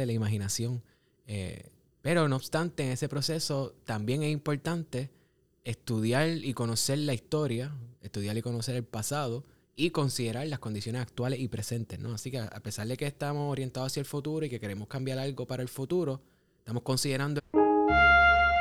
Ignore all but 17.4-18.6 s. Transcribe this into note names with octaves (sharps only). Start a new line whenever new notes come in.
D#4 G#4 G#5
C#2 F5